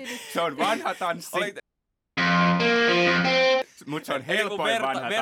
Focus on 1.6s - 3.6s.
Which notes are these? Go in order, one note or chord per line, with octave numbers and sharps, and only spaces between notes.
F2
A#3
F3
F2
C4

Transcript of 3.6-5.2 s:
mutta se on helpoin verta- vanha tanssi.